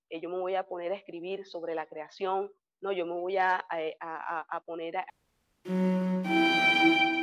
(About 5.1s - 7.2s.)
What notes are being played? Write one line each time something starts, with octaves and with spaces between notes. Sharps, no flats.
F#3
E4 G5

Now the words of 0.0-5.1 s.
eh, yo me voy a poner a escribir sobre la creación, no, yo me voy a, a poner a,